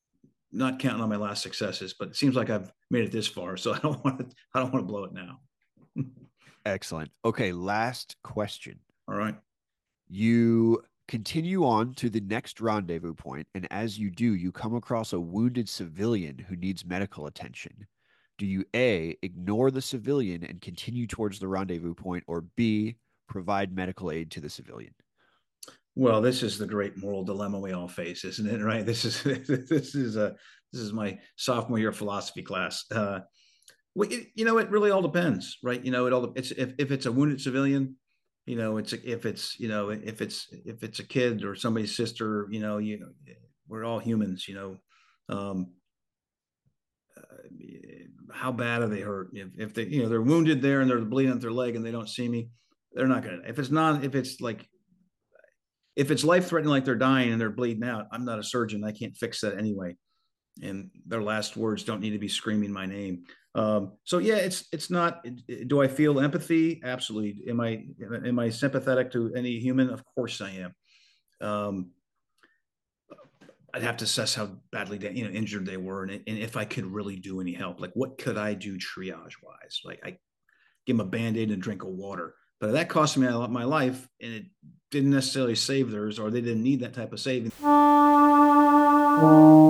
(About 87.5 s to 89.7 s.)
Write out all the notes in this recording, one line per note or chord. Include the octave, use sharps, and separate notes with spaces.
D4
D#3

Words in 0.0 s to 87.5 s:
not counting on my last successes but it seems like i've made it this far so i don't want to i don't want to blow it now. Excellent. Okay last question. All right. You Continue on to the next rendezvous point, and as you do, you come across a wounded civilian who needs medical attention. Do you A, ignore the civilian and continue towards the rendezvous point, or B, provide medical aid to the civilian? Well, this is the great moral dilemma we all face, isn't it? Right. This is this is a this is my sophomore year philosophy class. Uh, we, you know, it really all depends, right? You know, it all it's if, if it's a wounded civilian, you know it's if it's you know if it's if it's a kid or somebody's sister you know you know we're all humans you know um uh, how bad are they hurt? If, if they you know they're wounded there and they're bleeding out their leg and they don't see me they're not gonna if it's not if it's like if it's life threatening like they're dying and they're bleeding out i'm not a surgeon. I can't fix that anyway. And their last words don't need to be screaming my name um, so yeah, it's it's not. Do I feel empathy? Absolutely. Am I am I sympathetic to any human? Of course I am. Um, I'd have to assess how badly you know injured they were, and, and if I could really do any help. Like, what could I do triage wise? Like, I give them a band aid and a drink of water, but that cost me a lot my life, and it didn't necessarily save theirs, or they didn't need that type of saving.